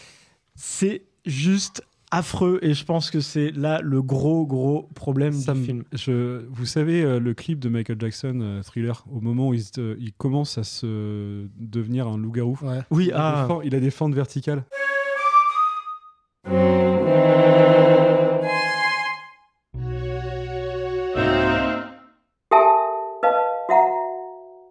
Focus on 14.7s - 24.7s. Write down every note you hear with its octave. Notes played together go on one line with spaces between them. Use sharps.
C#5
D6
D#6
F#2 F#3 C4
D#3 E3 C4
G#5 C6
B1 F#4 C#5
C2 G#2 A#3 C4 D#4 E5 F5 E6
G4 A4 A#4 E5 G#5 A5
B4 D#5 F5 A5
F#4 E5 F#5 A#5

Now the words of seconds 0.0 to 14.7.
C'est juste affreux et je pense que c'est là le gros gros problème Ça du film. je, vous savez, euh, le clip de Michael Jackson, euh, Thriller, au moment où il, se- il commence à se devenir un loup-garou. Oui, il, a ah. des fentes- il a des fentes verticales.